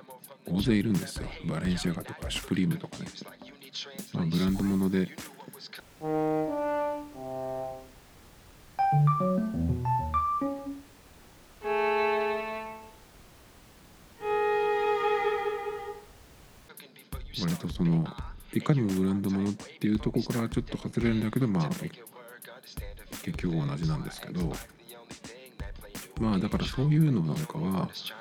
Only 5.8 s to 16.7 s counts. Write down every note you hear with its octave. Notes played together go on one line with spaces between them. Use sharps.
D#3
D4
C3
G5
D3
D6
F#3
A3
E2
B2
A5
D#2
D6
C#4
A3 G#4
G#4 A#4